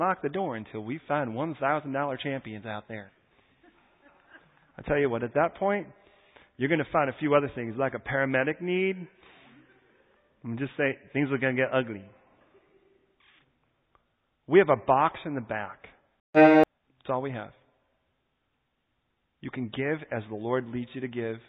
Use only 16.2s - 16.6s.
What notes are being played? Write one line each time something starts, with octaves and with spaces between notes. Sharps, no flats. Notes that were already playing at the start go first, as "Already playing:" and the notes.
D#3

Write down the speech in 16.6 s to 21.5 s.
That's all we have. You can give as the Lord leads you to give.